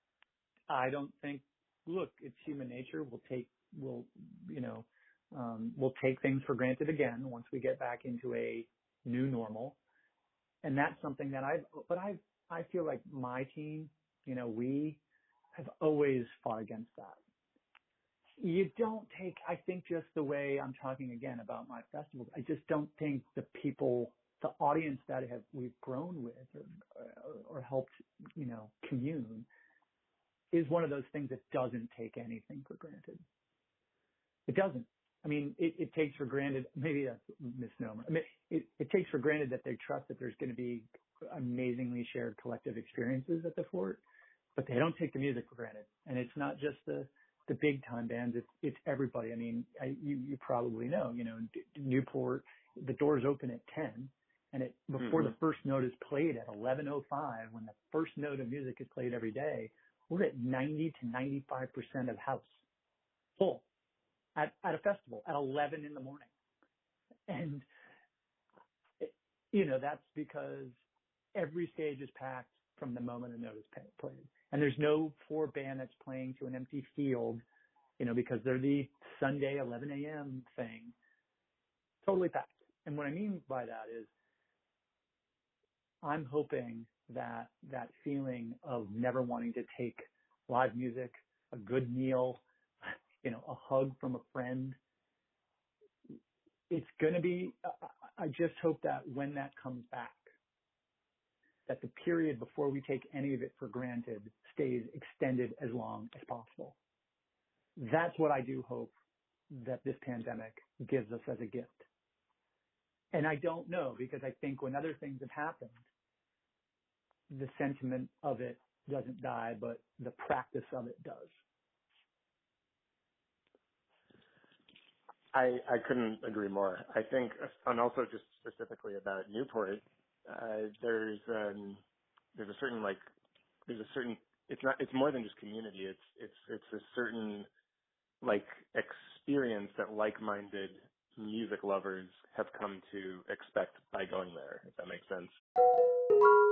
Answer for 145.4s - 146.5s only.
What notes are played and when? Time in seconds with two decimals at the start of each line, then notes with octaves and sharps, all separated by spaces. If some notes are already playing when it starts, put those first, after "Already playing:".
145.56 B4 F#5
145.74 B4 F5
146.10 G#4 A#4
146.21 B5 C#6 F6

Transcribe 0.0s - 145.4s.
I don't think. Look, it's human nature. We'll take. We'll you know um, we'll take things for granted again once we get back into a new normal. And that's something that I've, but I, I feel like my team, you know, we have always fought against that. You don't take, I think just the way I'm talking again about my festivals, I just don't think the people, the audience that have, we've grown with or, or, or helped, you know, commune is one of those things that doesn't take anything for granted. It doesn't. I mean, it, it takes for granted, maybe that's a misnomer. I mean, it, it takes for granted that they trust that there's going to be amazingly shared collective experiences at the fort, but they don't take the music for granted. And it's not just the, the big time bands. It's, it's everybody. I mean, I, you, you probably know, you know, Newport, the doors open at 10 and it, before mm-hmm. the first note is played at 11.05, when the first note of music is played every day, we're at 90 to 95% of house full at, at a festival at 11 in the morning. And, it, you know, that's because every stage is packed from the moment a note is pay, played. And there's no four band that's playing to an empty field, you know, because they're the Sunday 11 a.m. thing. Totally packed. And what I mean by that is I'm hoping that that feeling of never wanting to take live music, a good meal, you know, a hug from a friend. It's going to be, I just hope that when that comes back, that the period before we take any of it for granted stays extended as long as possible. That's what I do hope that this pandemic gives us as a gift. And I don't know because I think when other things have happened, the sentiment of it doesn't die, but the practice of it does. I, I couldn't agree more. I think, and also just specifically about Newport, uh, there's, um, there's a certain like, there's a certain, it's not, it's more than just community. It's, it's, it's a certain like experience that like-minded music lovers have come to expect by going there, if that makes sense.